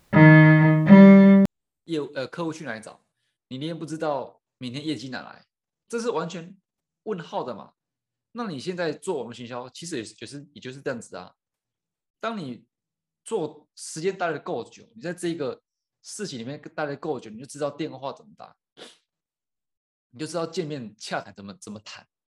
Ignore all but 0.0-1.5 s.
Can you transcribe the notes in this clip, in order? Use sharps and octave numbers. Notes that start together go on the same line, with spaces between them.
D#3
G3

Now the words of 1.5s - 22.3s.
业务呃，客户去哪里找？你连不知道明天业绩哪来，这是完全问号的嘛？那你现在做网络行销，其实也是就是也就是这样子啊。当你做时间待的够久，你在这个事情里面待的够久，你就知道电话怎么打，你就知道见面洽谈怎么怎么谈，